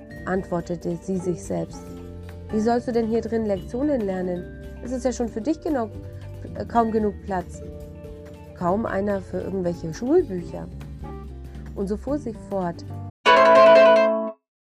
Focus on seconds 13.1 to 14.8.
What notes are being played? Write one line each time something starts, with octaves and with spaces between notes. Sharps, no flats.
A3 C#4 E4 B4
C5
B4
C5
B4
C5
B4
C5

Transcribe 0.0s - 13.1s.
antwortete sie sich selbst. Wie sollst du denn hier drin Lektionen lernen? Es ist ja schon für dich äh, kaum genug Platz. Kaum einer für irgendwelche Schulbücher. Und so fuhr sie fort,